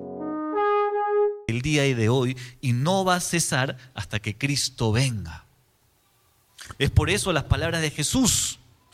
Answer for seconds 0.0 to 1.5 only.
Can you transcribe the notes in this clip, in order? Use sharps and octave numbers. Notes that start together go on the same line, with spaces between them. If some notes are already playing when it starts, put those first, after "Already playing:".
Already playing: F#2 C#3 B3
D#4
G#4
G#4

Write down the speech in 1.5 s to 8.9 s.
el día de hoy y no va a cesar hasta que Cristo venga. Es por eso las palabras de Jesús.